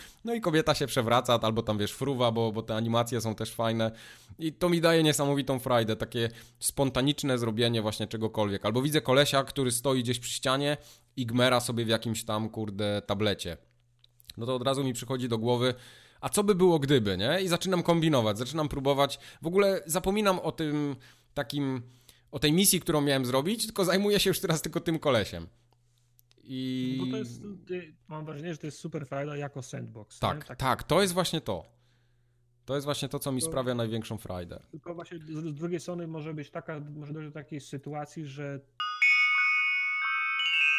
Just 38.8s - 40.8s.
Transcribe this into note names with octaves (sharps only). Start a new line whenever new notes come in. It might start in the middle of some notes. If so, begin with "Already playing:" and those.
Already playing: D#6 F#6
C#7 D#7
C#6 F#6
C#6 E6 G6
F#7
F7
E7
D#7